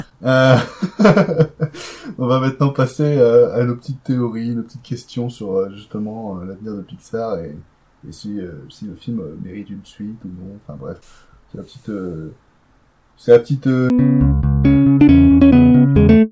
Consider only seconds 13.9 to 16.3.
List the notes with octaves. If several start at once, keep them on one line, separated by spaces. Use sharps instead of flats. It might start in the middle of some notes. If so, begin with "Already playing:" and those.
Already playing: B3
C#3
C#2
C#2
C#3 C#4
C#3
D4
E2 C#4
E2
C#4
C#3 B3
C#3
E2 G#3
A3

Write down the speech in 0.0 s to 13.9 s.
Euh, on va maintenant passer à nos petites théories, nos petites questions sur justement l'avenir de Pixar et, et si, si le film mérite une suite ou non. Enfin bref, c'est la petite, euh, c'est la petite, euh,